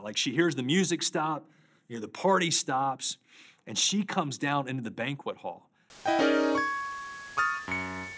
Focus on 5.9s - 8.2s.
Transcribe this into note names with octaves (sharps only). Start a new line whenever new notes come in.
E4 D#5 F#5 G5
C#4 D#4 G#4 A#4 D5
C#6 G#6
C#6 D#6 F6 A6
F#2 C#7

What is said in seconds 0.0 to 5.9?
Like she hears the music stop, you know, the party stops, and she comes down into the banquet hall.